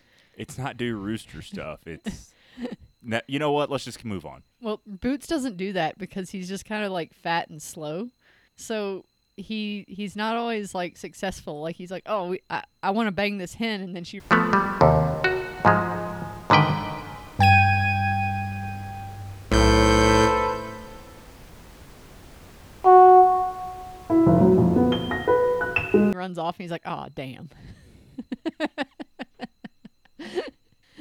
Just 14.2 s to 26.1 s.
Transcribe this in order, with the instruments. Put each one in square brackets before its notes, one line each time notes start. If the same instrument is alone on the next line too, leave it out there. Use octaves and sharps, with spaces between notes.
[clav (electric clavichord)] F3 A3 B3
G3
D#2 C3
F#4
G#2 F3 G#3
G#2 D3 D#3 B4 G5
[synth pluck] G2 G5 G#6 D#7
[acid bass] B1 [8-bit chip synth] A2 G6 [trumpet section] A4 B4 C5
[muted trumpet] F#4
[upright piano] E4
F1
F#3
F2
B3
G7
A#6
B4
F#6
E7
G#3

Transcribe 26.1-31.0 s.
runs off, and he's like, "Oh, damn."